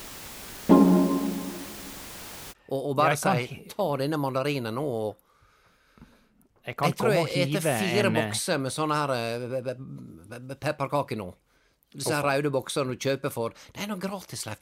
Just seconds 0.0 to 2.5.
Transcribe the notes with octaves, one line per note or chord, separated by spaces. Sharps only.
F#3 G#3 C#4 F4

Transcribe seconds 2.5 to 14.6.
og, og bare kan si ta denne mandarinen nå og Jeg kan Jeg tror jeg etter eter fire en eh, bokser med sånne her eh, pepperkaker nå. Disse her røde boksene du kjøper for Det er noe gratis, Leif.